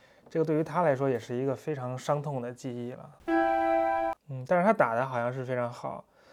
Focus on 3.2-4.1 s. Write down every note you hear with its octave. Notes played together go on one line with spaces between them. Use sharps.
E4 G5